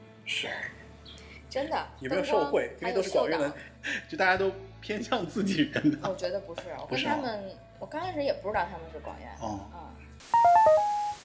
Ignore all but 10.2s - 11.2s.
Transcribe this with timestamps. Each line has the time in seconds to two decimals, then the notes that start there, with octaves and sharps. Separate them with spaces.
10.34 A#5
10.45 F5
10.56 A5
10.66 D#5
10.77 G#5